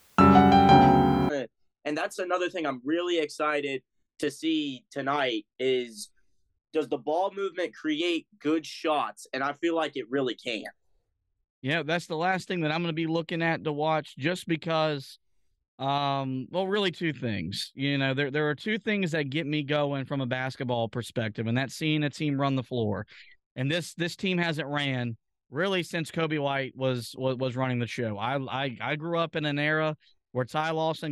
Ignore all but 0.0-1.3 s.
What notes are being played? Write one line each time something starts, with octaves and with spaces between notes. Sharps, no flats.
F#2 C#3 G3 E6
F#5
G5
D2 C#3 F#3 B3 G5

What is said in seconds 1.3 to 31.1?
to, and that's another thing I'm really excited to see tonight is does the ball movement create good shots? And I feel like it really can. Yeah, that's the last thing that I'm going to be looking at to watch just because um well really two things. You know, there there are two things that get me going from a basketball perspective and that's seeing a team run the floor. And this this team hasn't ran really since Coby White was was, was running the show. I, I I grew up in an era where Ty Lawson